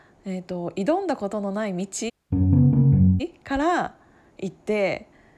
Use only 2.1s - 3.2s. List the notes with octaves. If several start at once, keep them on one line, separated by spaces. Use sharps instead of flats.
F#2 C#4
C#3 B3
C#3 A#3
F#2 F#3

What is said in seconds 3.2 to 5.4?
から行って